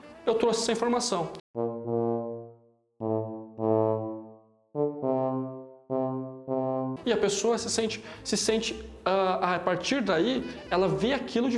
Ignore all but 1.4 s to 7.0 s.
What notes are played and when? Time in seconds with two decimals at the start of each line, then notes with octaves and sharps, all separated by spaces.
1.56 A#2
1.85 A#2
3.01 A2
3.59 A2
4.75 D3
5.03 C3
5.90 C3
6.48 C3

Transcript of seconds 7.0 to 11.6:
E a pessoa se sente, se sente uh, a partir daí, ela vê aquilo de